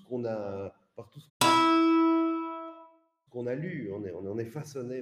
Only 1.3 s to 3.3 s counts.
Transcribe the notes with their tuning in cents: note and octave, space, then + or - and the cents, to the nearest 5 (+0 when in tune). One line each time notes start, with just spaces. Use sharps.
E4 -10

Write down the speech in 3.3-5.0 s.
qu'on a lu. On est, on est façonné